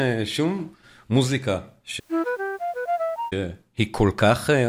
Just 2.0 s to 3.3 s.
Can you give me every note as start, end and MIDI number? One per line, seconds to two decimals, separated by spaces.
2.10 2.25 64
2.25 2.38 71
2.38 2.56 67
2.60 2.73 77
2.75 2.84 71
2.87 2.98 77
2.99 3.14 76
3.17 3.25 82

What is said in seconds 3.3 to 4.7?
שהיא כל כך